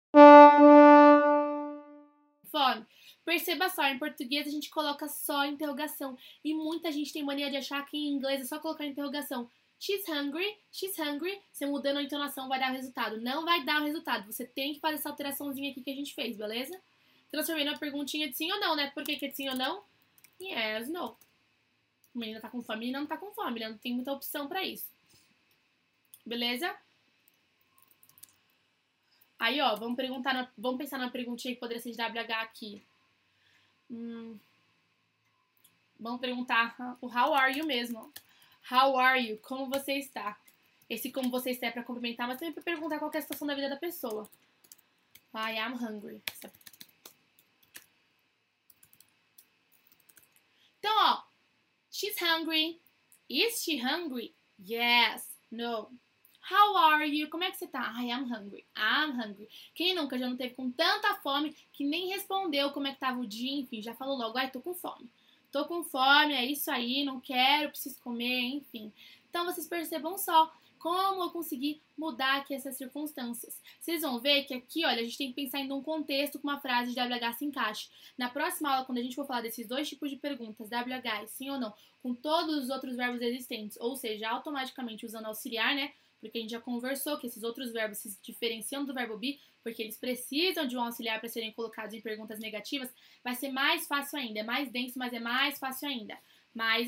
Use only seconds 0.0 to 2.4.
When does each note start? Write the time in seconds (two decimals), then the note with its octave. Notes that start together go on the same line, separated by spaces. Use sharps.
0.15 D4
0.59 D4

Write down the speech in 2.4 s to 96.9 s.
fome? Perceba só, em português a gente coloca só interrogação. E muita gente tem mania de achar que em inglês é só colocar interrogação. She's hungry, she's hungry. Você mudando a entonação vai dar o resultado. Não vai dar o resultado. Você tem que fazer essa alteraçãozinha aqui que a gente fez, beleza? Transformei numa perguntinha de sim ou não, né? Por que, que é de sim ou não? Yes, no. A menina tá com fome, a menina não tá com fome, né? Não tem muita opção para isso. Beleza? Aí, ó, vamos perguntar, na, vamos pensar na perguntinha que poderia ser de WH aqui. Hum, vamos perguntar o how are you mesmo. How are you? Como você está? Esse como você está é para cumprimentar, mas também para perguntar qual é a situação da vida da pessoa. I am hungry. Então, ó. She's hungry. Is she hungry? Yes. No. How are you? Como é que você tá? I am hungry. I'm hungry. Quem nunca já não teve com tanta fome que nem respondeu como é que tava o dia, enfim, já falou logo, ai, tô com fome. Tô com fome, é isso aí, não quero, preciso comer, enfim. Então vocês percebam só como eu consegui mudar aqui essas circunstâncias. Vocês vão ver que aqui, olha, a gente tem que pensar em um contexto com uma frase de WH se encaixe. Na próxima aula, quando a gente for falar desses dois tipos de perguntas, WH, sim ou não, com todos os outros verbos existentes, ou seja, automaticamente usando auxiliar, né? Porque a gente já conversou que esses outros verbos se diferenciam do verbo be, porque eles precisam de um auxiliar para serem colocados em perguntas negativas, vai ser mais fácil ainda. É mais denso, mas é mais fácil ainda. Mais